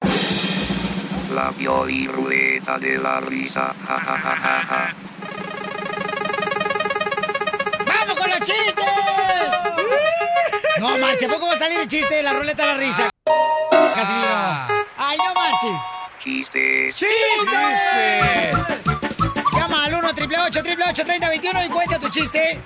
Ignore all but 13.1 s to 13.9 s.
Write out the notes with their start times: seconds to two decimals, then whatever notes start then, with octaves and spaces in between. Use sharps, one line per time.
13.27 D#5 A#5
13.71 F3 D#4 F#4 E5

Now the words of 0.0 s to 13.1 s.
La Pioli Rueda de la Risa. Ja, ja, ja, ja, ja. ¡Vamos con los chistes! No manches, ¿a poco va a salir el chiste de la ruleta de la risa,